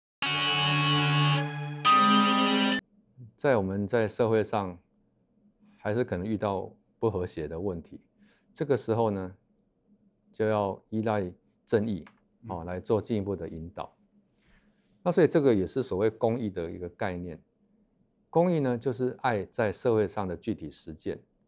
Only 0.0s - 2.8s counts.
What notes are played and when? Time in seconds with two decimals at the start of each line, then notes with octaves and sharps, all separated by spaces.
0.23 D3 C#4 F#4 G#5
1.85 G3 G#3 C4 D#6